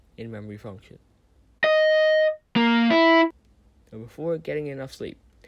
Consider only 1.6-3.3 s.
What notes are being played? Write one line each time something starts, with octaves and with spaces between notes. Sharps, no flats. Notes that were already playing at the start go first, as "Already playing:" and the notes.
D#5
A#3
E4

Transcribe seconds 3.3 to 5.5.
Number 4. Getting enough sleep.